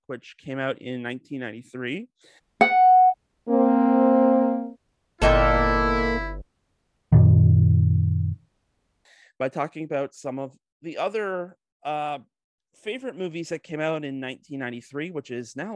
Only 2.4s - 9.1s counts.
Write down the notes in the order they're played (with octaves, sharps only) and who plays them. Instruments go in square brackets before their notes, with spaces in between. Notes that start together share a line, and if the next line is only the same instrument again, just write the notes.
[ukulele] F#5
[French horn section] A#3 C4
[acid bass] G1 [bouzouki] A#2 A#3 A4 [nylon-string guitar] B3 D#5 G5 [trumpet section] E4
[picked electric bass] F#2 A#2 D#3